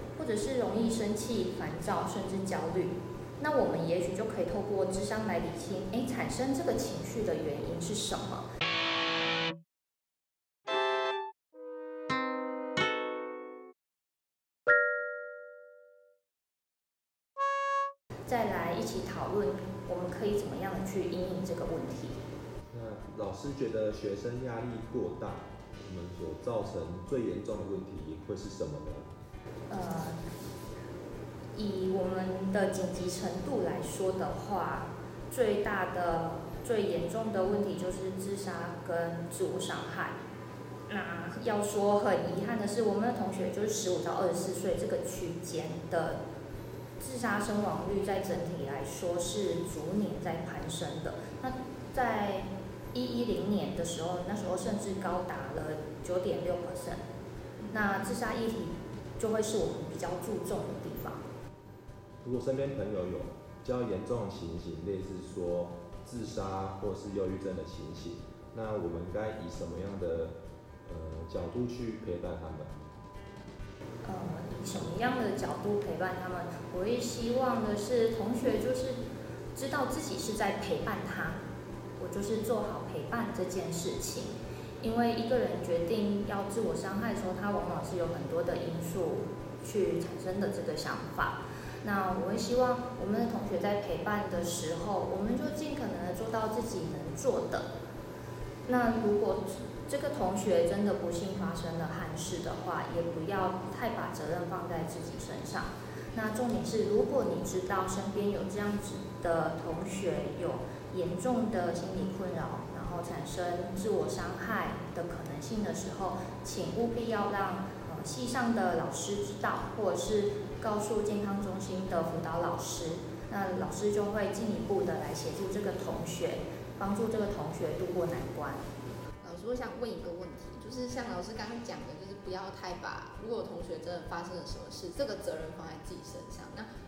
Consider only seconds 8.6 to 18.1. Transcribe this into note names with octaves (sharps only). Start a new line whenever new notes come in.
E3 C#5
G4 G#4 C5 E5 A5
D#4 B4
C4
F#4 A4
B4 D5 F6 G#6 A#6
C#5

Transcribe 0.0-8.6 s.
或者是容易生气、烦躁，甚至焦虑。那我们也许就可以透过智商来理清，哎，产生这个情绪的原因是什么？